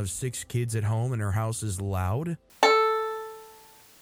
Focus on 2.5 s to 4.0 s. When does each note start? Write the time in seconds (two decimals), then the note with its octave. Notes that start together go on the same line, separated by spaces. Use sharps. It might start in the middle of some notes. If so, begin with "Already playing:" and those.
2.63 A4